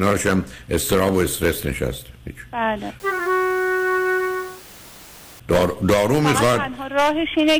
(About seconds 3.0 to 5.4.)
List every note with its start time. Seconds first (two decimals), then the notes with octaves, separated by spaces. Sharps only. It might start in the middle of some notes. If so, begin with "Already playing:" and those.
3.04 G4
3.11 F#4
3.19 F4
3.26 F#4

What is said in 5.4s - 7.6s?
دار... دارو می‌خواد تنها راهش اینه